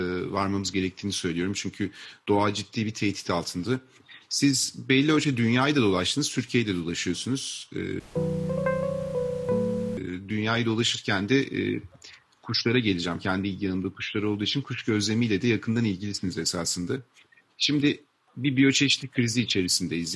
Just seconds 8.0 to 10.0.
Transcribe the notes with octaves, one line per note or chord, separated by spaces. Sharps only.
F#2 D#3 F#3 B4
C5
C#5
C5
C#5
B4
A2 F#3 A3 B4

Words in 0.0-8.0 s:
varmamız gerektiğini söylüyorum. Çünkü doğa ciddi bir tehdit altında. Siz belli ölçüde dünyayı da dolaştınız, Türkiye'yi de dolaşıyorsunuz.